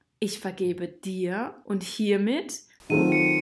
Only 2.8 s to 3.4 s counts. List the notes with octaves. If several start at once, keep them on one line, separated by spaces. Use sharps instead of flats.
D#3 F#3 A3 C4 F4 D#7
C#7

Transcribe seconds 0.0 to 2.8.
ich vergebe dir und hiermit